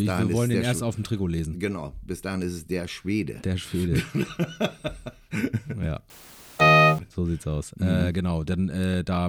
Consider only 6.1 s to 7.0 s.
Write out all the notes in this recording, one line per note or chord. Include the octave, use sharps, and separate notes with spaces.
D#2 D#5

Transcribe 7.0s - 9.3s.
so sieht's aus. Mhm. Äh, genau, denn äh, da